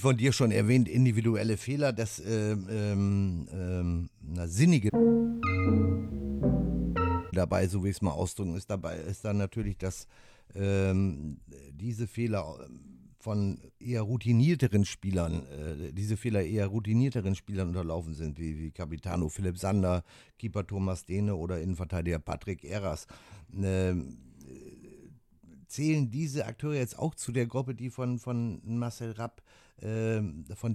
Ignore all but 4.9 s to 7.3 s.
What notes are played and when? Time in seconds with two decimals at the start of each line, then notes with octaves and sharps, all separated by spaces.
4.92 D2 A#3 A#4
5.43 F#2 D#6 C7
5.66 B2 D#3 A3
6.11 C#2
6.41 A#1 C#3 G3 B3
6.96 F2 A#4 A#5 E6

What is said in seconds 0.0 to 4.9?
von dir schon erwähnt, individuelle Fehler. Das ähm, ähm, ähm na, Sinnige